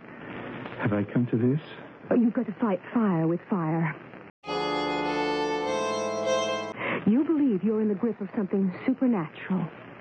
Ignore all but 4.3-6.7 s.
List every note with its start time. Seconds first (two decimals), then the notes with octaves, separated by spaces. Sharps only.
4.45 D2 D3 F3 B3 D4 G#4
5.05 A4
5.64 G#2 E3 A3 E4 C5
6.24 C5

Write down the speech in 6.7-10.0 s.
You believe you're in the grip of something supernatural.